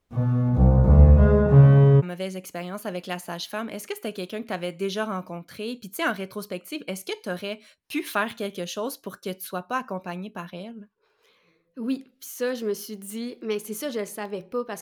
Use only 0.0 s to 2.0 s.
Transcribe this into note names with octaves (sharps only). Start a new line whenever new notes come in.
B2
C2
D2
G#3
C#3